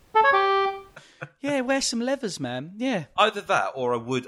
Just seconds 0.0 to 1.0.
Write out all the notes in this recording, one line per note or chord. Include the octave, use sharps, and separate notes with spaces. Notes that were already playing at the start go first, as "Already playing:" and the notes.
A4
C#5
G4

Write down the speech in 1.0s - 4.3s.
yeah. Wear some leathers, man. Yeah. Either that, or I would.